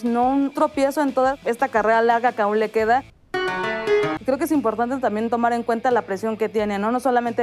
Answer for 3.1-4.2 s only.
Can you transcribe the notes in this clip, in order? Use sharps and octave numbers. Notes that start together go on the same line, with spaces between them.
F#4
F#3
A3
G#4
D#3